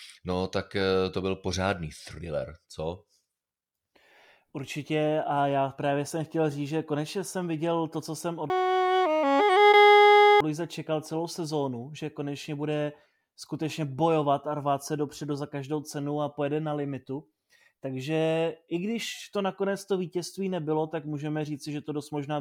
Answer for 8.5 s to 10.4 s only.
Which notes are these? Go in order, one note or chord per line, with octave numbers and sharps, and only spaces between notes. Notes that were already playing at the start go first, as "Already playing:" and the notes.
Already playing: F#4
D#4
C#4
G#4
F#4
G#4
G#4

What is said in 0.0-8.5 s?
no tak eh, to byl pořádný thriller, co? Určitě a já právě jsem chtěl říct, že konečně jsem viděl to, co jsem od